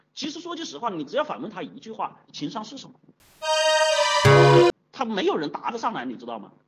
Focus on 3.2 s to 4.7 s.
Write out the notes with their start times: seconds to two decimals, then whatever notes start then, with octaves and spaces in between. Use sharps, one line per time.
3.40 D#5 A#5 G6
3.88 D5 B5
4.25 C#3 F4 B4